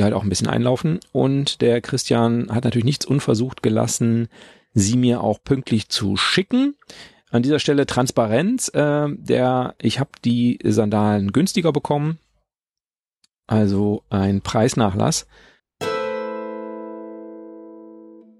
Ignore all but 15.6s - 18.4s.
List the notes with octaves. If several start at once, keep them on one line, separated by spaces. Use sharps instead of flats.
A3 E4 B4 C5 E5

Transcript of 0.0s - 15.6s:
halt auch ein bisschen einlaufen. Und der Christian hat natürlich nichts unversucht gelassen, sie mir auch pünktlich zu schicken. An dieser Stelle Transparenz, äh, der ich habe die Sandalen günstiger bekommen, also ein Preisnachlass.